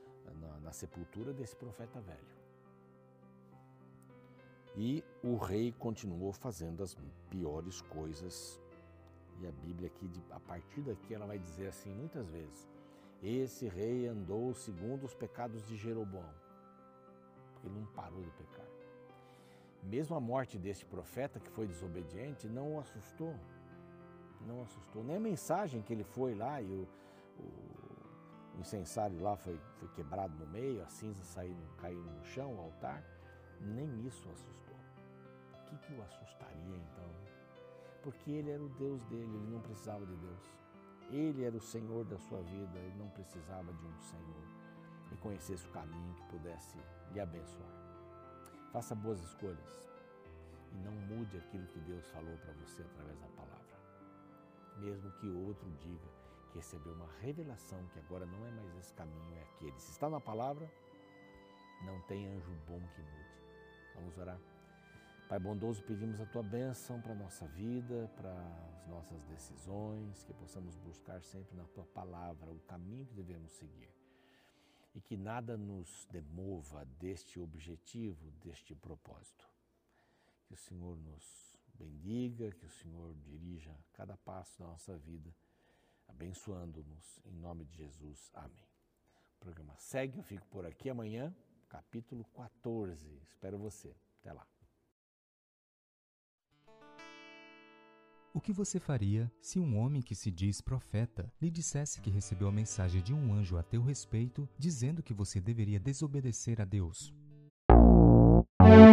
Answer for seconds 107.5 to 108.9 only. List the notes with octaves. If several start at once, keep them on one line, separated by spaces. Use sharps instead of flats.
A#1
F#2 A3